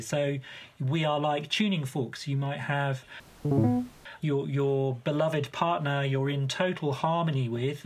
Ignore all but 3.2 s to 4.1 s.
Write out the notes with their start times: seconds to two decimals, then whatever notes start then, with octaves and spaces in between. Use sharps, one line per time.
3.45 D3
3.51 C#3
3.57 A2
3.64 B3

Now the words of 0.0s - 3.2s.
So we are like tuning forks. You might have